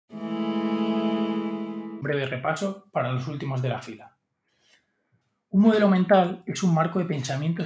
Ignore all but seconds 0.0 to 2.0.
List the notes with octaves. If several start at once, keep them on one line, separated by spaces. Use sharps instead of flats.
E3 G#3 A3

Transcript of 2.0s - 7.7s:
breve repaso para los últimos de la fila. Un modelo mental es un marco de pensamiento